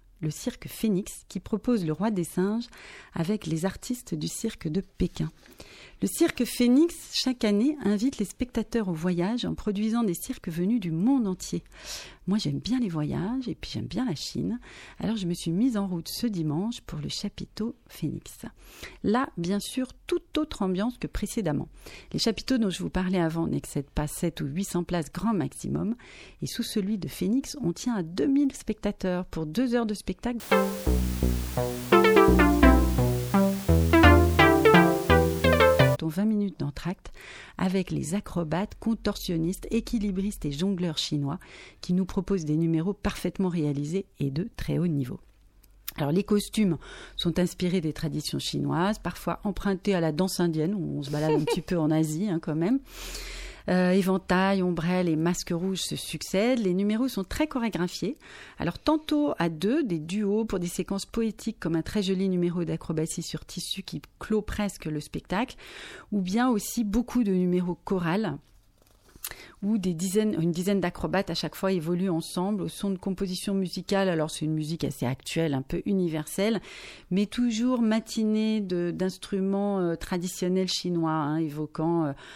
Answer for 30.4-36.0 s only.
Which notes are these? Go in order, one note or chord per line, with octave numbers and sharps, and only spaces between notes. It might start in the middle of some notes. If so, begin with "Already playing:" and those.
G3 A4 C5
B1
B1
B2
G3 F4 A4
A4
E4 G4
B1
D4 F4
B1 C4 E4
B2
G3
E2
E4
E2 D4 F4
D3 E4 G4
A4
F3 E4 G4
E2 G4 B4
E2 C5
D5
A4 C5
C3 B4 D5